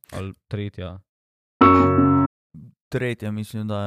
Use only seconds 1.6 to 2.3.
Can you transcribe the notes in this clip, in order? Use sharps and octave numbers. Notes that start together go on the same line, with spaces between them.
F#2 C#6 E6
C#3
C#3